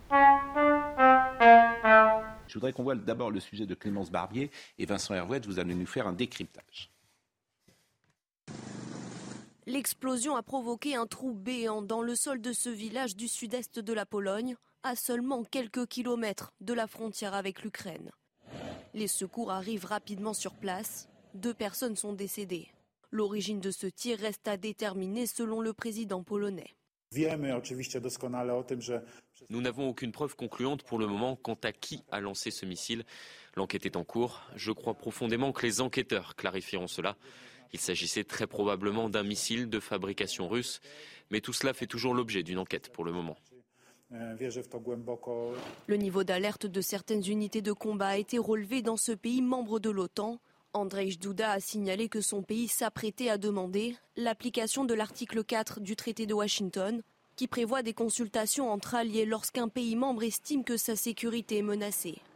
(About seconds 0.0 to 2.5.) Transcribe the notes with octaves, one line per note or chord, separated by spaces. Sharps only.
C#4
D4
C4
A#3
A3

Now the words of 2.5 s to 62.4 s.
Je voudrais qu'on voit d'abord le sujet de Clémence Barbier et Vincent Hervouette. Vous allez nous faire un décryptage. L'explosion a provoqué un trou béant dans le sol de ce village du sud-est de la Pologne, à seulement quelques kilomètres de la frontière avec l'Ukraine. Les secours arrivent rapidement sur place. Deux personnes sont décédées. L'origine de ce tir reste à déterminer selon le président polonais. Nous n'avons aucune preuve concluante pour le moment quant à qui a lancé ce missile. L'enquête est en cours. Je crois profondément que les enquêteurs clarifieront cela. Il s'agissait très probablement d'un missile de fabrication russe, mais tout cela fait toujours l'objet d'une enquête pour le moment. Le niveau d'alerte de certaines unités de combat a été relevé dans ce pays membre de l'OTAN. Andrzej Duda a signalé que son pays s'apprêtait à demander l'application de l'article 4 du traité de Washington, qui prévoit des consultations entre alliés lorsqu'un pays membre estime que sa sécurité est menacée.